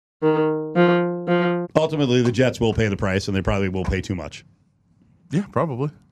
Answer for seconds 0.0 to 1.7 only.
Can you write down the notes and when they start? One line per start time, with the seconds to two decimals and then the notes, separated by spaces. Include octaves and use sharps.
0.22 D#3
0.75 F3
1.28 F3